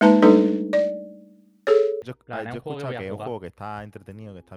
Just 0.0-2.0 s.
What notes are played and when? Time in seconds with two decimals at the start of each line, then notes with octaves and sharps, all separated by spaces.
0.01 G#3 A#3 D#4 B4 A5 A#5
0.22 G3 A3 D4 D#4 A4 B4
0.73 D5
1.67 G#4 A4 C#5